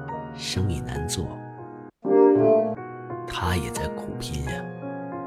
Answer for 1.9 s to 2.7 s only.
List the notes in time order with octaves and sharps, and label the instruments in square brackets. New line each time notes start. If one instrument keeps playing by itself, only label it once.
[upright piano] G3 D4 [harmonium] A#3
[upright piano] A#2 [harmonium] A3
[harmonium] A3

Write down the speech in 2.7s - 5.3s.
他也在苦拼呀。